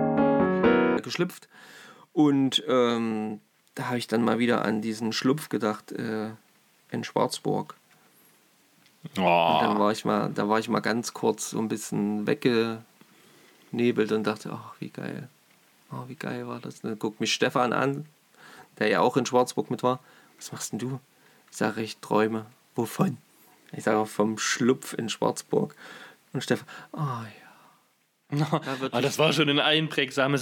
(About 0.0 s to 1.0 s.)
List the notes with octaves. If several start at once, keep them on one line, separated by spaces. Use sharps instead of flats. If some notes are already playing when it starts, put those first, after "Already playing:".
Already playing: D#3 A#3 C#4 G#4
A#3 C#4 G#4
F#3
B3 E4 A#4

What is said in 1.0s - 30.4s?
äh, geschlüpft. Und ähm, da habe ich dann mal wieder an diesen Schlupf gedacht äh, in Schwarzburg. Und dann Oh, war ich mal, da war ich mal ganz kurz so ein bisschen weggenebelt und dachte, ach, wie geil. Oh, wie geil war das. Dann guckt mich Stefan an, der ja auch in Schwarzburg mit war. Was machst denn du? Ich sage, ich träume. Wovon? Ich sage vom Schlupf in Schwarzburg. Und Stefan, oh ja. Da, Ah, das war schon ein einprägsames